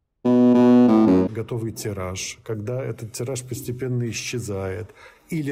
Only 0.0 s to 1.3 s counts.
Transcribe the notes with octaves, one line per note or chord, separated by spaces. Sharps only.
B2
B2
A2
F#2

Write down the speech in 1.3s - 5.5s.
готовый тираж, когда этот тираж постепенно исчезает, или